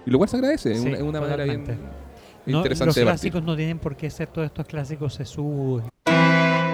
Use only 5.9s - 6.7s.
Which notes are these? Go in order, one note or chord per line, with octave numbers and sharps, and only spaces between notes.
E3 C4 E4 B4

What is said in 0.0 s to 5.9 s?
y lo cual se agradece, Sí, una, es una manera bien. No, interesante los de clásicos no tienen por qué ser todos estos clásicos sesudos y